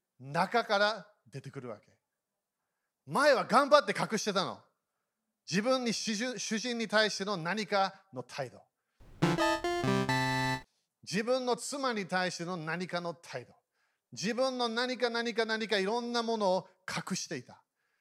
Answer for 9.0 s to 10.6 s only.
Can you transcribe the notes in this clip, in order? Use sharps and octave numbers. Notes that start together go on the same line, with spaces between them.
D3 E3 F3
E4 D#5 A5
F4
C3 G3
C3 A5 B6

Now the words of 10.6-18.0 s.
自分の妻に対しての何かの態度。自分の何か何か何かいろんなものを隠していた。